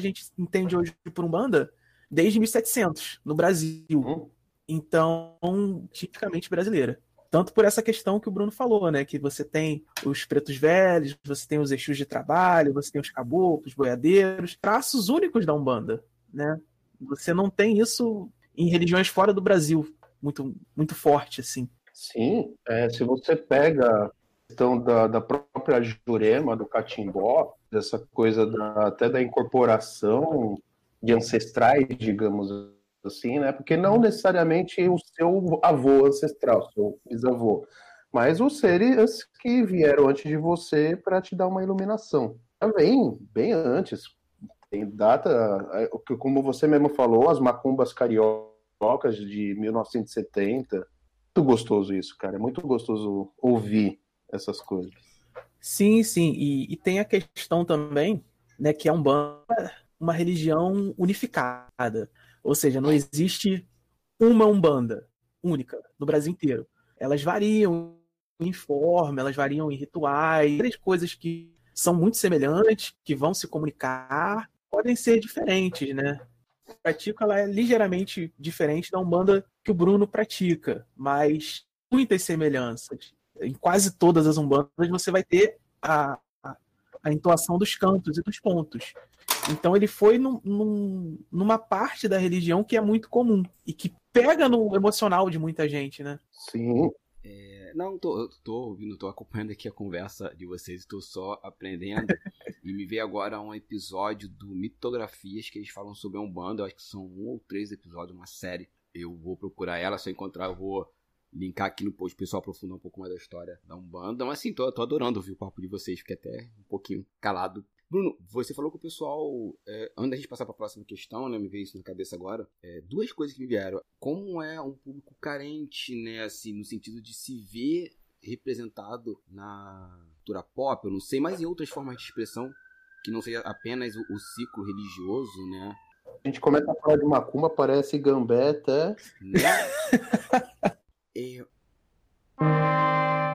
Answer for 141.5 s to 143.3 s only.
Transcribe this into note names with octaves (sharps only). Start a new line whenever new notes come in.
D#3 C4 D5 C6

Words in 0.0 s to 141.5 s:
gente entende hoje por Umbanda desde 1700 no Brasil. Então, tipicamente brasileira. Tanto por essa questão que o Bruno falou, né? Que você tem os pretos velhos, você tem os eixos de trabalho, você tem os caboclos, boiadeiros, traços únicos da Umbanda, né? Você não tem isso em religiões fora do Brasil, muito, muito forte, assim. Sim, é, se você pega a questão da, da própria Jurema, do Catimbó, dessa coisa da, até da incorporação de ancestrais, digamos assim, né? Porque não necessariamente o seu avô ancestral, seu bisavô, mas os seres que vieram antes de você para te dar uma iluminação. Também, bem antes, tem data, é, como você mesmo falou, as macumbas cariocas de 1970. Muito gostoso isso, cara. É muito gostoso ouvir essas coisas. Sim, sim. E, e tem a questão também, né, que é um banda, uma religião unificada. Ou seja, não existe uma Umbanda única no Brasil inteiro. Elas variam em forma, elas variam em rituais, três coisas que são muito semelhantes, que vão se comunicar, podem ser diferentes, né? Pratico ela é ligeiramente diferente da Umbanda que o Bruno pratica, mas muitas semelhanças. Em quase todas as Umbandas você vai ter a, a, a entoação dos cantos e dos pontos. Então ele foi num, num, numa parte da religião que é muito comum e que pega no emocional de muita gente, né? Sim. É, não, tô, tô ouvindo, tô acompanhando aqui a conversa de vocês, estou só aprendendo. e me veio agora um episódio do Mitografias que eles falam sobre um bando, acho que são um ou três episódios, uma série. Eu vou procurar ela, se eu encontrar, eu vou linkar aqui no post, pessoal aprofundar um pouco mais da história da Umbanda. Mas assim, tô, tô adorando ouvir o papo de vocês, fiquei até um pouquinho calado Bruno, você falou que o pessoal, é, antes da gente passar para a próxima questão, né, me veio isso na cabeça agora, é, duas coisas que me vieram. Como é um público carente, né, assim, no sentido de se ver representado na cultura pop, eu não sei, mas em outras formas de expressão que não seja apenas o, o ciclo religioso, né? A gente começa a falar de macumba, parece gambé até. Né? é,